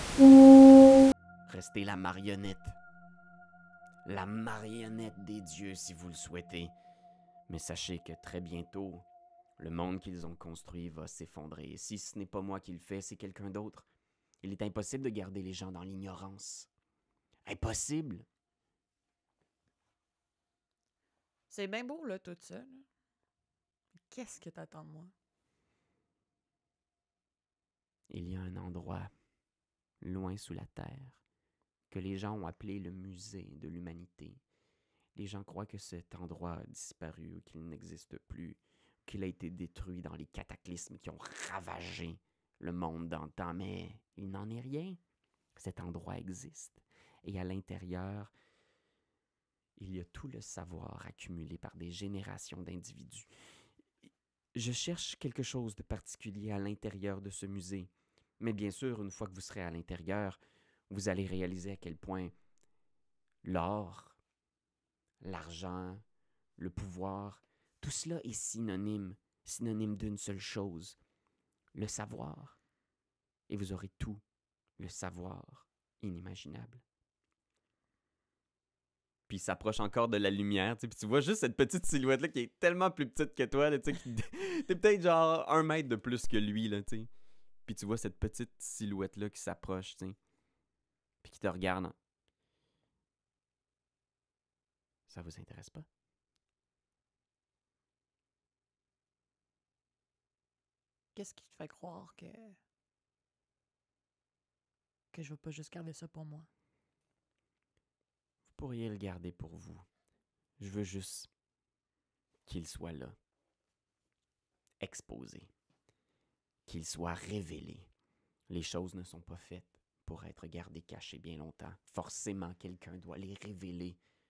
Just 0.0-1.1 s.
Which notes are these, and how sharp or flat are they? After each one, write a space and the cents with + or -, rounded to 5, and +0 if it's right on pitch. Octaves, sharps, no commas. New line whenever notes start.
C4 +45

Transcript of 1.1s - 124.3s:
rester la marionnette. La marionnette des dieux si vous le souhaitez. Mais sachez que très bientôt, le monde qu'ils ont construit va s'effondrer. Et si ce n'est pas moi qui le fais, c'est quelqu'un d'autre. Il est impossible de garder les gens dans l'ignorance. Impossible. C'est bien beau, là, tout ça. Qu'est-ce que t'attends de moi? Il y a un endroit, loin sous la terre, que les gens ont appelé le musée de l'humanité. Les gens croient que cet endroit a disparu ou qu'il n'existe plus, qu'il a été détruit dans les cataclysmes qui ont ravagé le monde d'antan, mais il n'en est rien. Cet endroit existe. Et à l'intérieur, il y a tout le savoir accumulé par des générations d'individus. Je cherche quelque chose de particulier à l'intérieur de ce musée. Mais bien sûr, une fois que vous serez à l'intérieur, vous allez réaliser à quel point l'or, l'argent, le pouvoir, tout cela est synonyme, synonyme d'une seule chose, le savoir. Et vous aurez tout le savoir inimaginable. Puis il s'approche encore de la lumière, puis tu vois juste cette petite silhouette-là qui est tellement plus petite que toi, tu t'es peut-être genre un mètre de plus que lui, là, tu. Puis tu vois cette petite silhouette-là qui s'approche, tu puis qui te regarde. Ça vous intéresse pas? Qu'est-ce qui te fait croire que. que je veux pas juste garder ça pour moi? Pourriez le garder pour vous. Je veux juste qu'il soit là. Exposé. Qu'il soit révélé. Les choses ne sont pas faites pour être gardées cachées bien longtemps. Forcément, quelqu'un doit les révéler.